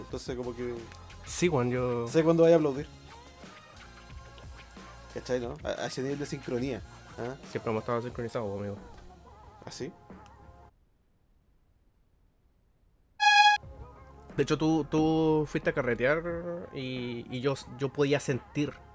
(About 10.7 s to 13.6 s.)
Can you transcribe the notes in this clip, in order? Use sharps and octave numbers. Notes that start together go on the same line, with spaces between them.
G#5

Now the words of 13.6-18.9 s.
De hecho, tú, tú fuiste a carretear y, y yo, yo podía sentir,